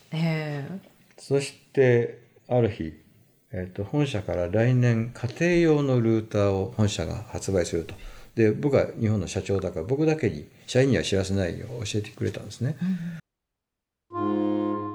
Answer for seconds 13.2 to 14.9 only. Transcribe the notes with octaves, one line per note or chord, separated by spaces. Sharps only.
G#2 F4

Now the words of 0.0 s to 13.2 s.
え。そしてある日、えっと本社から来年家庭用のルーターを本社が発売するとで僕は日本の社長だから僕だけに社員には知らせないよう教えてくれたんですね、